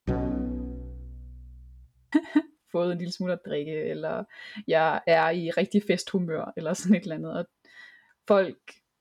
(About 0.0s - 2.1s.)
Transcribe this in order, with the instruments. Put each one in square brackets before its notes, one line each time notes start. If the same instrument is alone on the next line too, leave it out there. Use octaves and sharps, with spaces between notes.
[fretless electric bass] B1 B2 G3 C#4